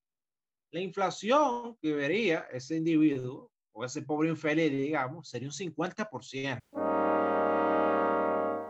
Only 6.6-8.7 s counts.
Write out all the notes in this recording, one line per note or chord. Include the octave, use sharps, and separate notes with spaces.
G#2 G3 A#3 C#4 D#4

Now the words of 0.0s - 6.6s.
la inflación que vería ese individuo o ese pobre infeliz, digamos, sería un 50%.